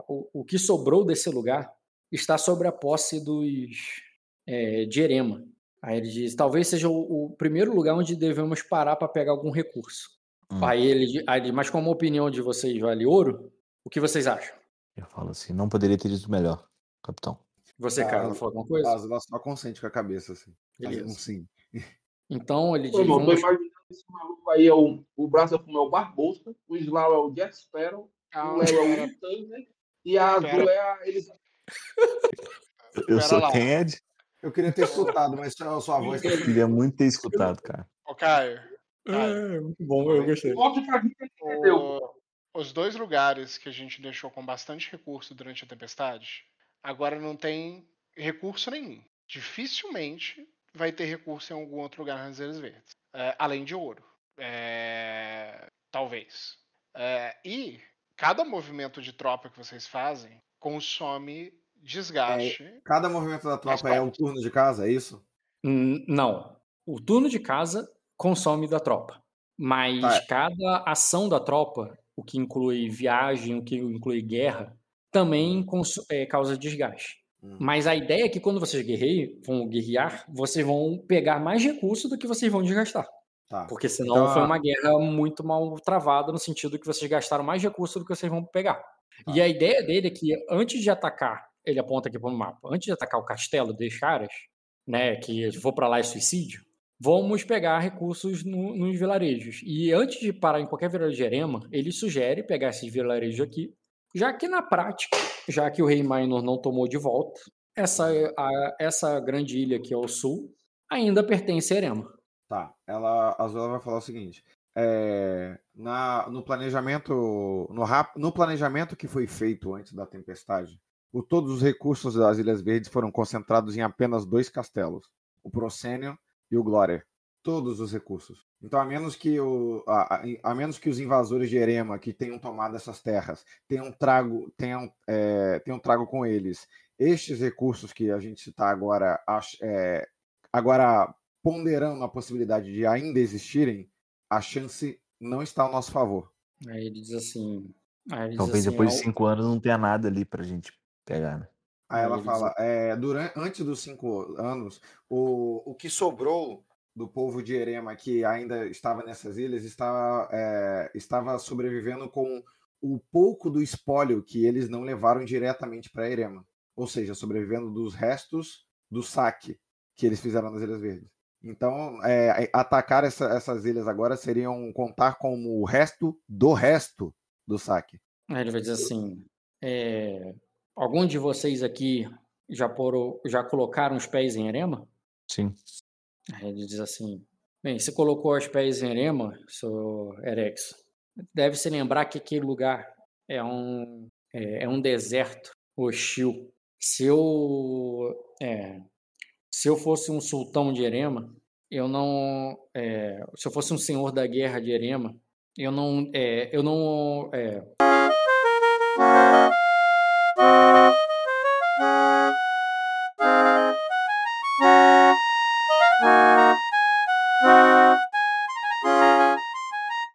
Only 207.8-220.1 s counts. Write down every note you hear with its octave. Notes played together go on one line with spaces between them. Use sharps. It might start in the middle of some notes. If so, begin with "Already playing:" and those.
Already playing: C#4 F4 G#4
F5
D#5
C5
A#4
A#4
A#4
A#3 C#4 F#4
C5
D#5
F5
C4 F#4 D#5
D#5
D#5
C5
C#5
F5
C#4 G#4 F#5
C4 D#4 G#4 F5
F5
D#5
F#5
G#5
A#5
C#6
C#4 F#4 A#5
D#5
F5
F#5
A#3 D#4 F#4 G#5
A#5
G#5
F#5
C4 D#4 F#4
G#5
C6
A#5
G#5
A#5
C#4 F4 G#4 C6
A#5
G#5
A#5
C6
G#5
A#5